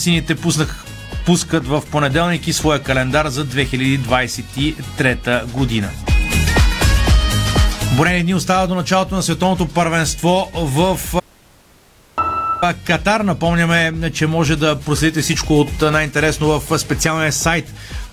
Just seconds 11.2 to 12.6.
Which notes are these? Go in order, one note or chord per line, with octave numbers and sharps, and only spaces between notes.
E6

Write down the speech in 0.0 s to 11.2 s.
Сините пуснах пускат в понеделник и своя календар за 2023 година. Борени дни остава до началото на световното първенство в